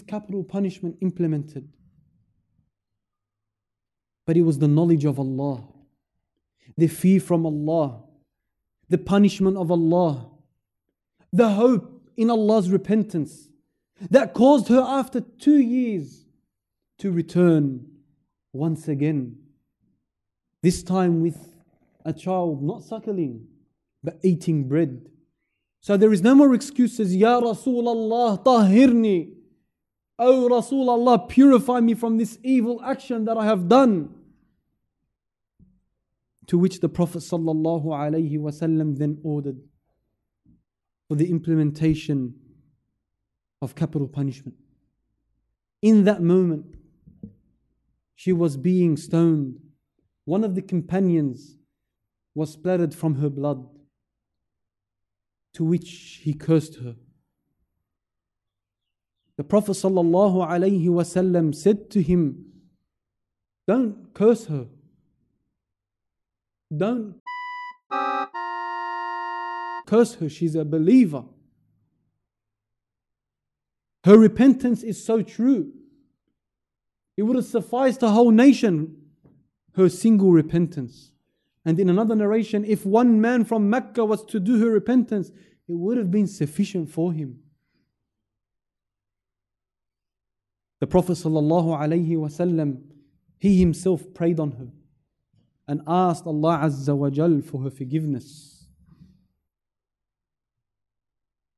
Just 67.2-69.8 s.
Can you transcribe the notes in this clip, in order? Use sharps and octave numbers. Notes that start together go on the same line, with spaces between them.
B5
C4 C#4 G4 D#6 E6
F4 A#5